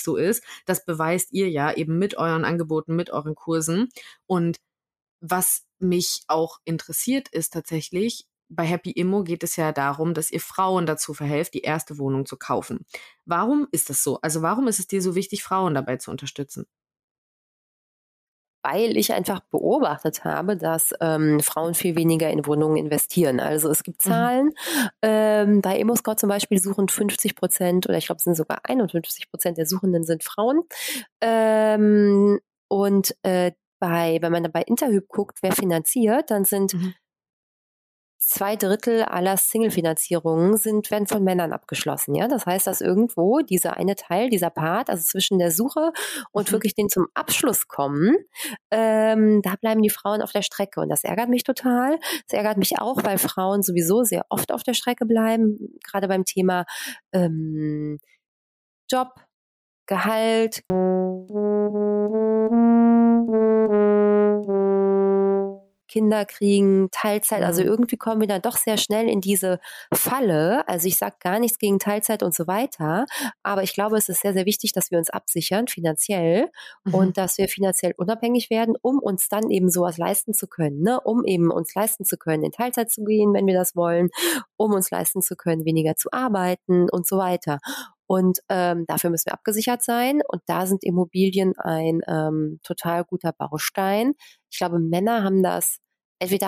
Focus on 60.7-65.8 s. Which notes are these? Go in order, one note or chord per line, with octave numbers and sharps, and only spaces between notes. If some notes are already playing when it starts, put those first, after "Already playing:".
Already playing: F#3
G#3
G#3
A3
A#3
A3
G#3
G3